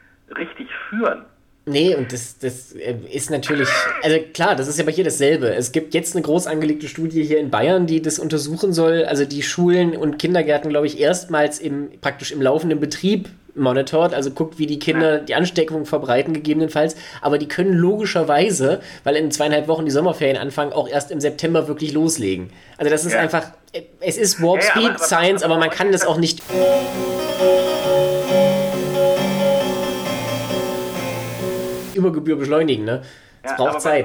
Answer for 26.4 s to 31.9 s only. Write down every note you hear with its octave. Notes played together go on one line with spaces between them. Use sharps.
B2 F#3 C4
C#4
C4
B1 C4
D#4
D4
B2 F#3 C#4
E4
D#4
D4
D2 C#4
C4
D3 G3 A#3 C#4
D2 C4
C#4
D3 G3 A#3 C4 D4
C#4
B1 C4 D4
C4 D4
A#2 F3 A3 C4 D4
C4 D4
B1 C4 D4
A#2 F3 A3 C4
B1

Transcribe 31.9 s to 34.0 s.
über Gebühr beschleunigen, ne? Es ja, braucht aber Zeit.